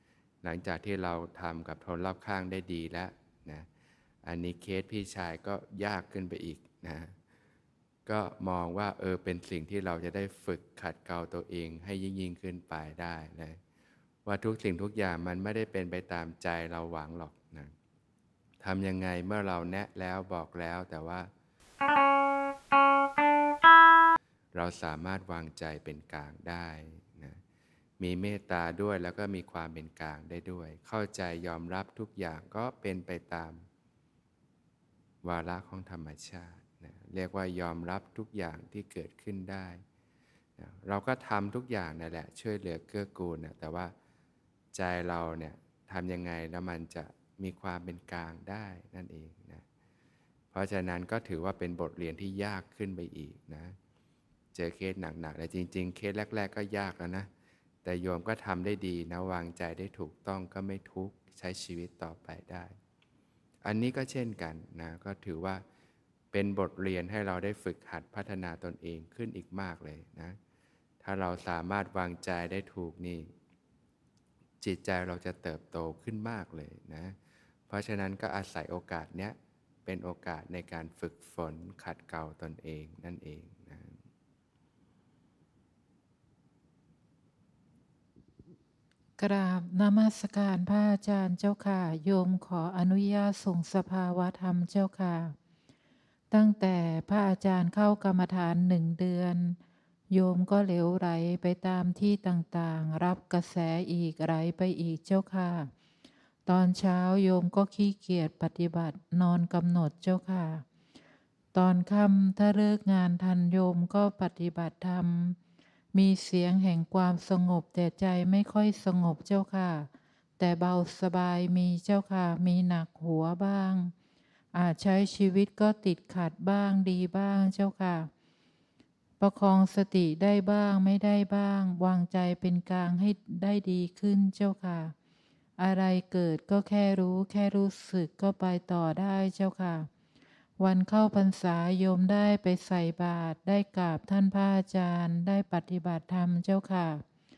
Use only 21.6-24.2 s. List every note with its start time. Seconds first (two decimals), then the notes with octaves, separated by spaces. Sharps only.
21.81 C#4
21.88 D4
21.96 C#4
22.72 C#4
23.18 D4
23.64 E4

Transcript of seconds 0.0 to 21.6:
หลังจากที่เราทำกับคนรอบข้างได้ดีแล้วนะอันนี้เคสพี่ชายก็ยากขึ้นไปอีกนะก็มองว่าเออเป็นสิ่งที่เราจะได้ฝึกขัดเกลาตัวเองให้ยิ่งยิ่งขึ้นไปได้นะว่าทุกสิ่งทุกอย่างมันไม่ได้เป็นไปตามใจเราหวังหรอกนะทำยังไงเมื่อเราแนะแล้วบอกแล้วแต่ว่า